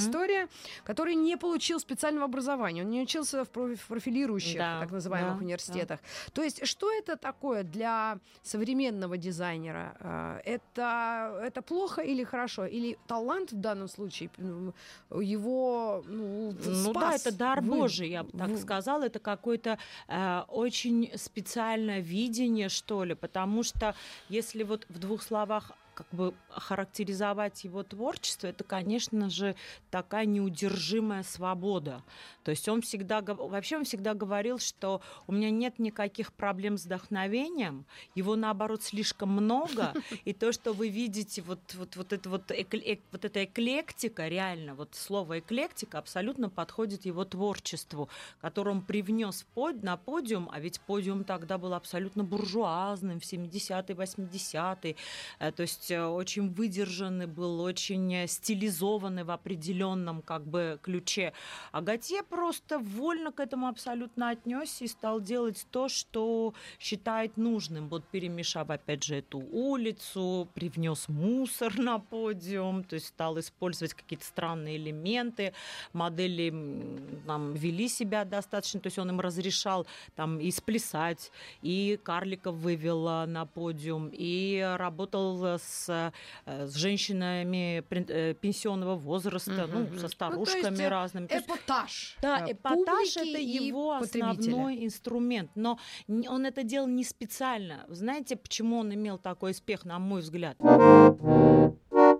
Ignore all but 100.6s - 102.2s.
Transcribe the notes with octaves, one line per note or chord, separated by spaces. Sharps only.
C3 A#3 B3 D4 D#4
G#2 D#3 A#3 A#4 C5
D#2 B2 D#3
D4 F#4 A#4